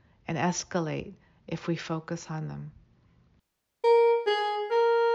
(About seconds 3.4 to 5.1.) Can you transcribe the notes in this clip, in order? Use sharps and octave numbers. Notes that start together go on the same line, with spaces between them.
A#4
G#4
A#4